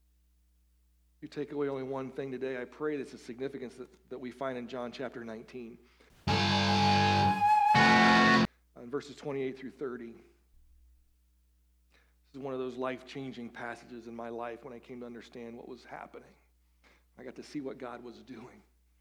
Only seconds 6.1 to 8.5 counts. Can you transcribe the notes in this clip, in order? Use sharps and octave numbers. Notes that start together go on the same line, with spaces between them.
G2 A4 G#5
G#5
F3 A3 F#4 B4